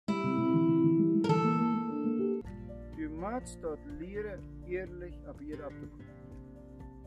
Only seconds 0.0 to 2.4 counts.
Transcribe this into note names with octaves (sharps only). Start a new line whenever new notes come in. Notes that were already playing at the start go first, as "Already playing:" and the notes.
G3 E4
C3
C3
E3
C3
E3
G3
G3
A#4
E3 A4
A#3
A#3
A#3
D4
A#3
G4